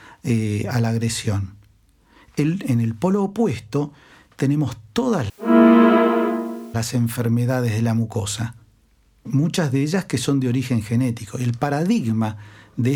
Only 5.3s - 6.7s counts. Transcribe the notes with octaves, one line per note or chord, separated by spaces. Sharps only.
G#3 A#3 E4 F4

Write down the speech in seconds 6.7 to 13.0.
las enfermedades de la mucosa, muchas de ellas que son de origen genético. El paradigma de